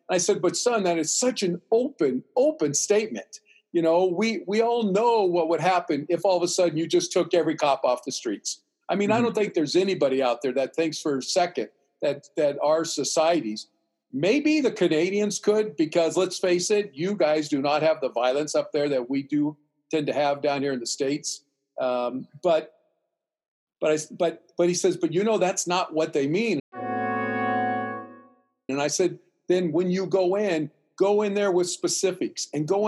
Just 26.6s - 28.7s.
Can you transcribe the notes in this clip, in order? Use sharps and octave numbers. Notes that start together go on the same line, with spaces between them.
A2 B3 C4 F#4 C#5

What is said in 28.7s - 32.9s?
And I said, then when you go in, go in there with specifics and go